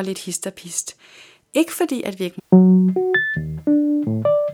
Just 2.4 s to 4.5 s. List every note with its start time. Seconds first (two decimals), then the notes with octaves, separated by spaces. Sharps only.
2.52 F#3
2.96 F#4
3.14 A6
3.36 D#2
3.67 D4
4.07 A2
4.25 D5